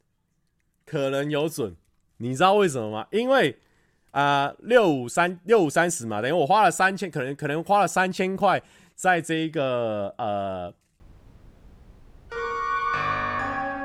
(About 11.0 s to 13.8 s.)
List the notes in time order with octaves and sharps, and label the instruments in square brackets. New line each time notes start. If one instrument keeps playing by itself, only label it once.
[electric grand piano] A#4 [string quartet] C#6 D6 F#6
[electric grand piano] G1
[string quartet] C#4 [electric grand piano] G5 G#6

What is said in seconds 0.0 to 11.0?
可能有准。你知道为什么吗？因为啊，六五三六五三十嘛，等于我花了三千，可能可能花了三千块在这一个呃